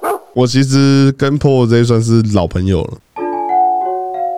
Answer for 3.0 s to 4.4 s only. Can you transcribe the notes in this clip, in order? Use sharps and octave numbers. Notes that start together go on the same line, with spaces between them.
D4 F4 A4 D5 A5
G#5
F#5
F#4 C#5
F5